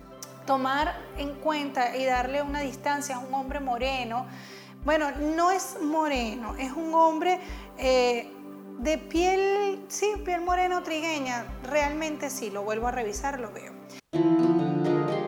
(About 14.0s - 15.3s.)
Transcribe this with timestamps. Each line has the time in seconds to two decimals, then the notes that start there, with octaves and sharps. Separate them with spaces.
14.13 E3 F3 E4
14.39 F3 B3
14.59 D3
14.84 F3 G#3 G#4 A#4
15.08 G#3 G4 C6